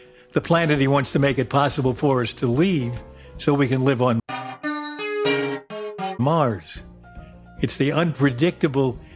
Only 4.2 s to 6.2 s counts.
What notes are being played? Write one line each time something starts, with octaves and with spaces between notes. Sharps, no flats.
B2
D4
G#4
C3 A#4
G#3
F#3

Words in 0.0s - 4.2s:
The planet he wants to make it possible for us to leave so we can live on